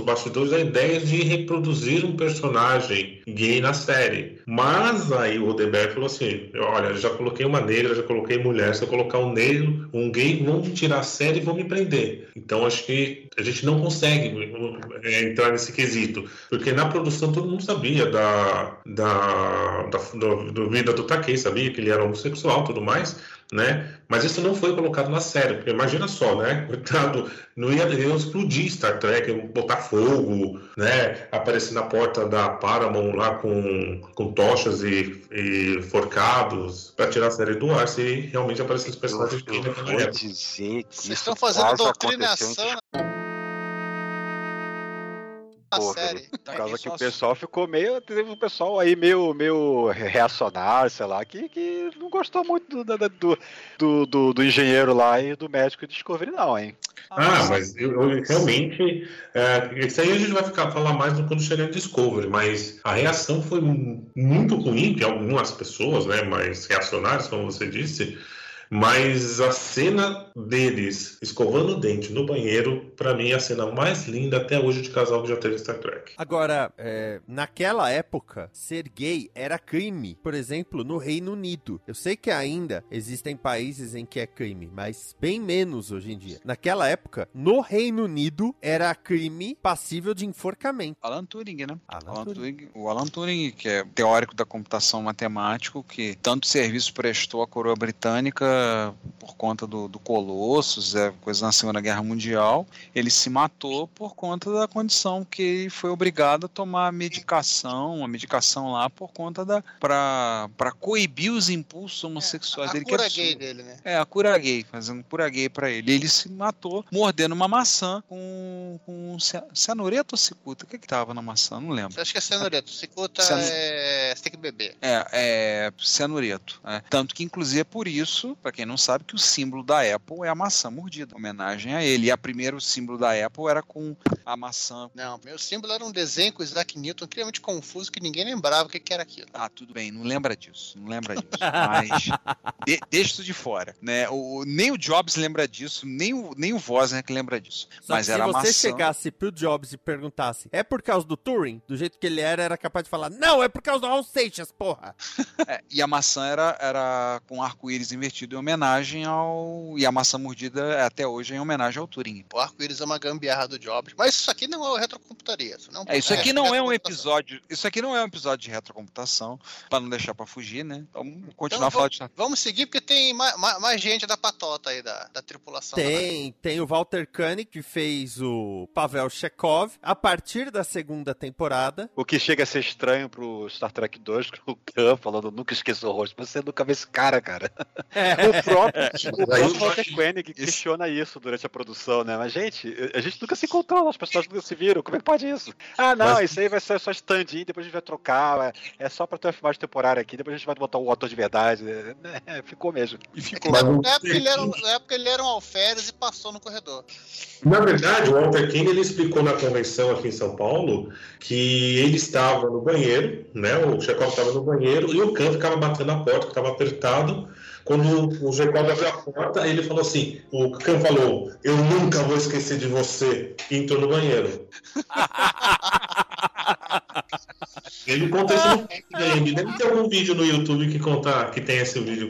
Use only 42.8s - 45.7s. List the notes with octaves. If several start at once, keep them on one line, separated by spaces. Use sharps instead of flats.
C#3 E3 F3 A3 D#4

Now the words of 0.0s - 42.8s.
bastidores a ideia de reproduzir um personagem gay na série. Mas aí o Rodenberg falou assim: olha, já coloquei uma negra, já coloquei mulher, se eu colocar um negro, um gay, vão me tirar a série e vão me prender. Então acho que a gente não consegue é, entrar nesse quesito. Porque na produção todo mundo sabia da, da, da do, do vida do Takei, sabia que ele era homossexual tudo mais, né? Mas isso não foi colocado na série, porque imagina só, né? Coitado, não ia, ia explodir Star Trek, botar fogo, né? Aparecer na porta da Paramount lá com, com tochas e, e forcados para tirar a série do ar se realmente aparecessem os personagens naquela vou dizer que Vocês estão fazendo doutrinação na